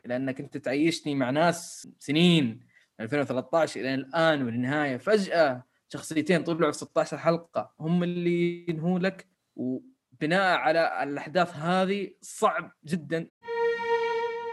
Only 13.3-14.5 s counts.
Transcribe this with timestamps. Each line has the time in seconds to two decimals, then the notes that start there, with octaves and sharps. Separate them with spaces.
13.46 A#4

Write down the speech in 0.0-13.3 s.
لأنك أنت تعيشني مع ناس سنين من 2013 إلى الآن والنهاية فجأة شخصيتين طلعوا في 16 حلقة هم اللي ينهوا لك. وبناء على الأحداث هذه صعب جدا